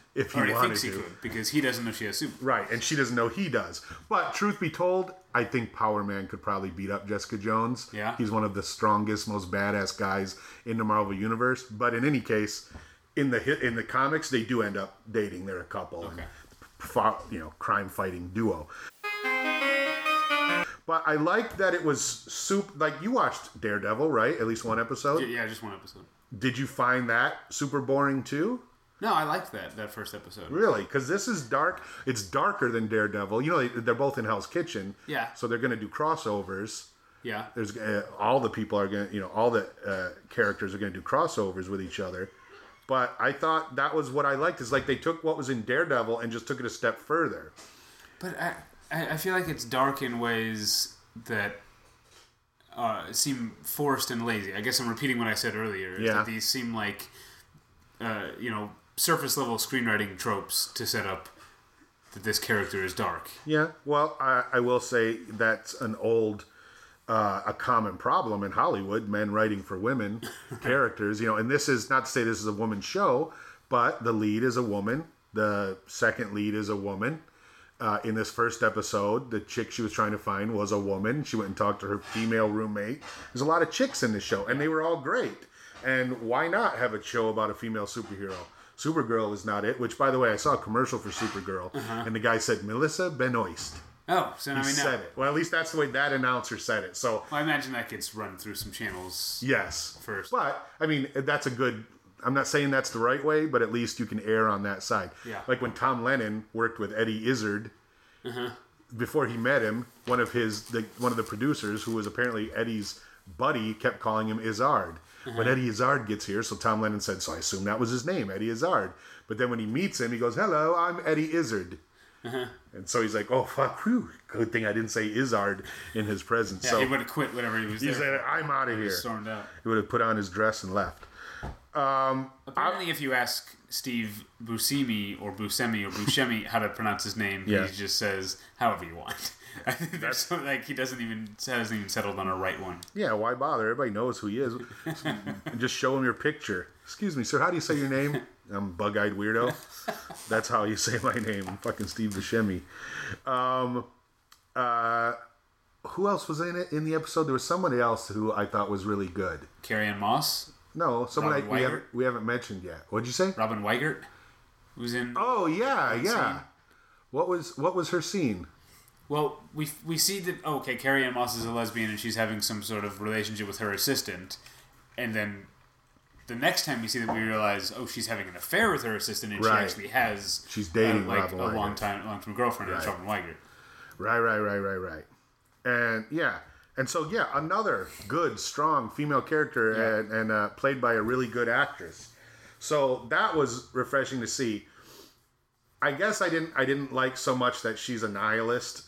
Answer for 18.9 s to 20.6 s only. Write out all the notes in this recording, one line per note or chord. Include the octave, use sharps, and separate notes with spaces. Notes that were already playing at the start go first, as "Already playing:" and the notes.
G#4
C4
D#4
C#4
D#4
D#5
D4
F3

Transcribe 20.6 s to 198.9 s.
But I like that it was soup. Like you watched Daredevil, right? At least one episode. Yeah, just one episode. Did you find that super boring too? No, I liked that that first episode. Really? Because this is dark. It's darker than Daredevil. You know, they, they're both in Hell's Kitchen. Yeah. So they're going to do crossovers. Yeah. There's uh, all the people are going to, you know, all the uh, characters are going to do crossovers with each other. But I thought that was what I liked. Is like they took what was in Daredevil and just took it a step further. But I, I feel like it's dark in ways that uh, seem forced and lazy. I guess I'm repeating what I said earlier. Yeah. These seem like, uh, you know, surface level screenwriting tropes to set up that this character is dark. Yeah. Well, I, I will say that's an old, uh, a common problem in Hollywood. Men writing for women characters. You know, and this is not to say this is a woman show, but the lead is a woman. The second lead is a woman. Uh, in this first episode, the chick she was trying to find was a woman. She went and talked to her female roommate. There's a lot of chicks in this show, and they were all great. And why not have a show about a female superhero? Supergirl is not it. Which, by the way, I saw a commercial for Supergirl, and the guy said Melissa Benoist. Oh, so I He mean, said it. Well, at least that's the way that announcer said it. So well, I imagine that gets run through some channels yes, first. but I mean that's a good. I'm not saying that's the right way, but at least you can err on that side. Yeah. Like when Tom Lennon worked with Eddie Izzard. Uh-huh. Before he met him, one of his the, one of the producers, who was apparently Eddie's buddy, kept calling him Izzard. Uh-huh. When Eddie Izzard gets here, so Tom Lennon said, so I assume that was his name, Eddie Izzard. But then when he meets him, he goes, "Hello, I'm Eddie Izzard." Uh-huh. And so he's like, "Oh fuck, whew, good thing I didn't say Izzard in his presence." Yeah, so he would have quit whatever he was he said, "I'm out of here." stormed out. He would have put on his dress and left. Apparently, if you ask Steve Buscemi or Buscemi or Buscemi how to pronounce his name, Yeah. he just says however you want. I think like he doesn't even hasn't even settled on a right one. Yeah, why bother? Everybody knows who he is. Just show him your picture. Excuse me, sir. How do you say your name? I'm bug-eyed weirdo. That's how you say my name. I'm fucking Steve Buscemi. Um, uh, who else was in it in the episode? There was somebody else who I thought was really good. Carrie-Anne Moss, No, someone I, we Weigert? haven't we haven't mentioned yet. What'd you say? Robin Weigert, who's in. Oh yeah, yeah. scene. What was what was her scene? Well, we we see that oh, okay, Carrie-Anne Moss is a lesbian and she's having some sort of relationship with her assistant, and then the next time we see that we realize oh, she's having an affair with her assistant and Right. she actually has She's dating uh, like Robin a Weigert. long time long term girlfriend Right. Robin Weigert. Right, right, right, right, right. And yeah, and so yeah, another good, strong female character, Yeah. and, and uh, played by a really good actress. So that was refreshing to see. I guess I didn't I didn't like so much that she's a nihilist.